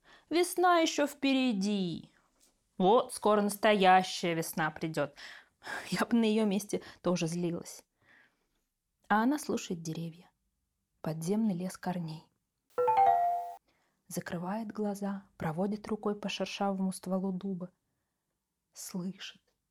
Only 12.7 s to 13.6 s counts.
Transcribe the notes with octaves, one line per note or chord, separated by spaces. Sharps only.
B4
A5
G5
F5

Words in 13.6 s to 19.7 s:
Закрывает глаза, проводит рукой по шершавому стволу дуба. Слышит,